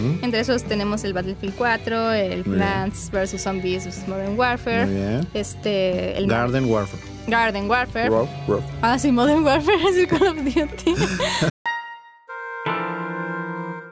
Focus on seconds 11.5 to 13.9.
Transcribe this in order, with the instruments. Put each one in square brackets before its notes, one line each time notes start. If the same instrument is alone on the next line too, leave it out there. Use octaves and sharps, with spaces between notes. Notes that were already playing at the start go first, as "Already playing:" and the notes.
[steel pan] A#5
[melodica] A#4 C5
[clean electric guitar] E3 F3 D4 [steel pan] A4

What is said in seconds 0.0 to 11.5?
Entre esos tenemos el Battlefield 4, el Plants vs. Zombies vs. Modern Warfare, este, el Garden Warfare. Garden Warfare. Ah, sí, Modern Warfare es el Call of Duty.